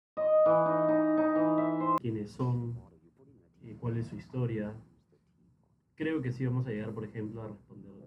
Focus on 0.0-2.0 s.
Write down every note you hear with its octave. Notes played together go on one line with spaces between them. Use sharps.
D#5
E3
D#4
D#4
D#4
E3
E5
C5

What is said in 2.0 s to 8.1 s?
quiénes son, eh, cuál es su historia. Creo que sí vamos a llegar, por ejemplo, a responder